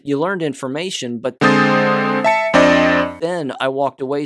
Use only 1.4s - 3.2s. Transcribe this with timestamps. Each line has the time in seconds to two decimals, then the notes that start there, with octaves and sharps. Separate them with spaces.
1.41 D3 G#3 C4 C5 D#6 A6
2.24 E5 A5 C#7
2.54 F2 C4 D4 D5 D#5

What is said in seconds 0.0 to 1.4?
you learned information, but